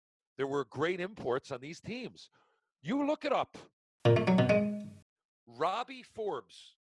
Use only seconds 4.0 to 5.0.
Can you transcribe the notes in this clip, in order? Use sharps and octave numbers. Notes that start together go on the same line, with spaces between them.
A#2
A3
F#3
B2
G#3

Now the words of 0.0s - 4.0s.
there were great imports on these teams. You look it up.